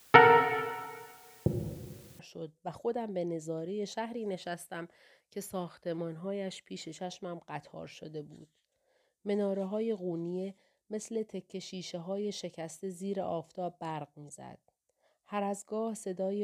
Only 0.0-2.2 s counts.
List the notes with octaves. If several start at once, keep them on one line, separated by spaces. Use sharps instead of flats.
A4 A#4 F#5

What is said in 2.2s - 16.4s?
شد و خودم به نظاره شهری نشستم که ساختمانهایش پیش چشمم قطار شده بود. مناره های قونیه مثل تک شیشه های شکسته زیر آفتاب برق می‌زد. هر از گاه صدای